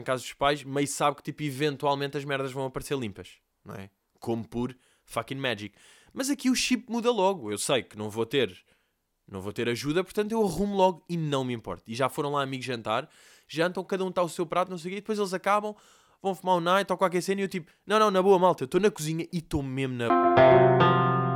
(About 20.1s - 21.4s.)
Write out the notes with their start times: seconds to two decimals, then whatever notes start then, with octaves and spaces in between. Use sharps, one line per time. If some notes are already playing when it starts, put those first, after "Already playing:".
Already playing: C4 F4
20.23 F4
20.37 C3
20.51 F#3 F#4
20.80 F3